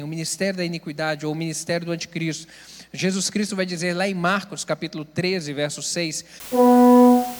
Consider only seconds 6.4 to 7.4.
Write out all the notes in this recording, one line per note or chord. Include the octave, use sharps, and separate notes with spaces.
B3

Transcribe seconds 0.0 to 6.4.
O ministério da iniquidade ou o ministério do anticristo. Jesus Cristo vai dizer lá em Marcos, capítulo 13, verso 6: